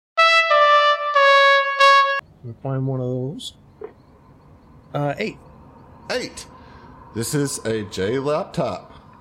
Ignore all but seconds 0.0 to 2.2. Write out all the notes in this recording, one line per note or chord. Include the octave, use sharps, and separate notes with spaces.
E5
D5
C#5
C#5